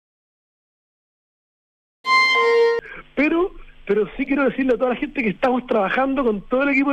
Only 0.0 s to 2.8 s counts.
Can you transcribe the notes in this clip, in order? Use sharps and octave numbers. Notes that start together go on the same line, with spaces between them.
C6
A#4